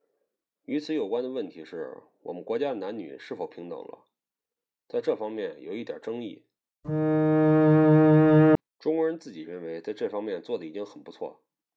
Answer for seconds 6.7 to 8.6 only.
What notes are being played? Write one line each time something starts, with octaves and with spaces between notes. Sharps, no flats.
D#3